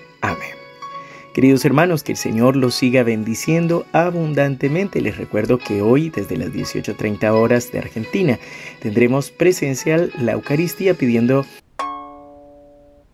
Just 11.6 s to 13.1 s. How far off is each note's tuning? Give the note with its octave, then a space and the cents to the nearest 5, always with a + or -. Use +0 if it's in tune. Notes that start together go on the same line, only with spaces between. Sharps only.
D3 -30 C#6 -30